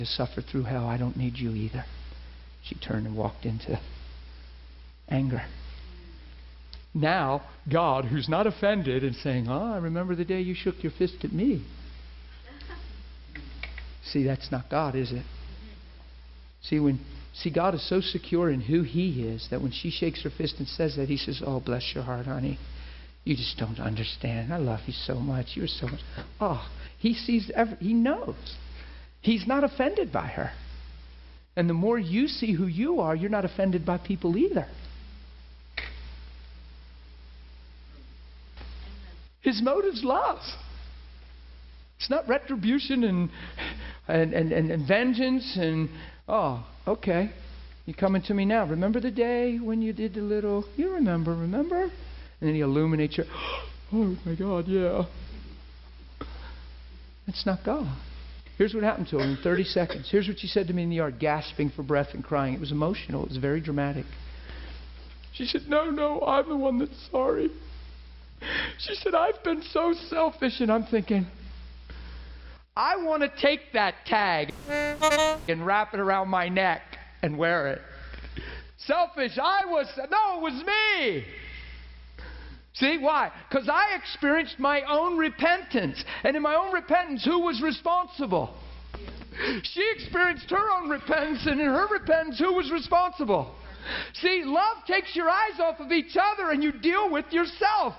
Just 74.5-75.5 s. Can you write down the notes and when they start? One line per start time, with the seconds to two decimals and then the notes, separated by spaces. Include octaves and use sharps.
74.66 D4
75.02 D#4
75.10 D4
75.17 D#4